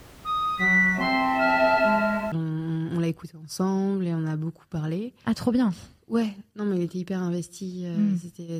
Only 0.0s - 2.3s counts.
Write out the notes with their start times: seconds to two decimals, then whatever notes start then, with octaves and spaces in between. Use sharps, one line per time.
0.25 D#6
0.59 F#3 B6
0.99 C4 E5 A5 C6
1.39 F6
1.83 G#3